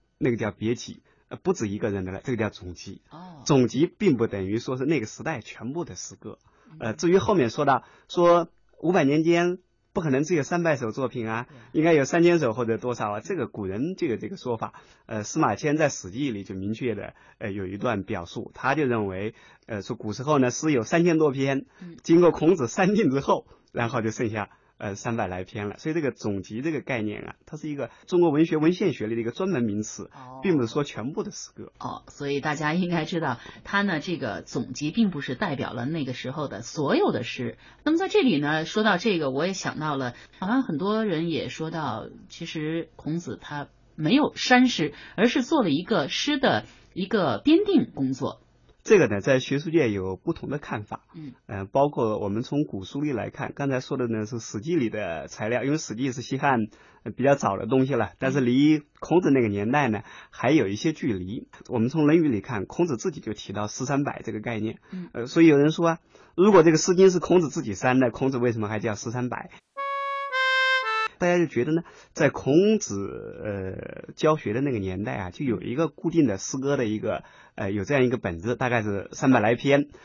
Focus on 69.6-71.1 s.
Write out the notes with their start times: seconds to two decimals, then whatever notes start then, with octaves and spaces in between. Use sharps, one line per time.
69.78 C#5
70.31 C5
70.85 A4